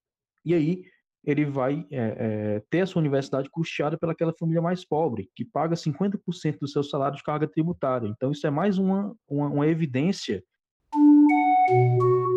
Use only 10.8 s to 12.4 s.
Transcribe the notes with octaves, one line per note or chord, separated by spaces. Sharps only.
D4
F#5
B2
F#4